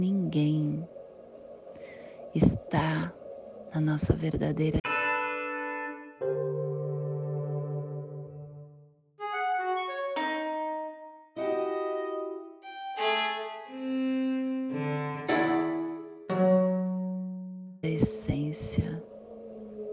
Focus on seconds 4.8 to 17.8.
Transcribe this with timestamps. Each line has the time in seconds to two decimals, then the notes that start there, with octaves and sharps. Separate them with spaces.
4.85 D4 A4 B4
6.21 D3 G4 A#4 C5
9.20 G#4
9.33 F#5
9.59 F#4
9.76 C#6
9.89 C#5
10.16 D#4
11.36 E4 F#4 G4 D#5
12.63 G5
12.96 A3 G#4
13.70 C4
14.72 D3
15.28 E4 G#4 D5 F#5
16.29 F#3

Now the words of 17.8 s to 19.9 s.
essência,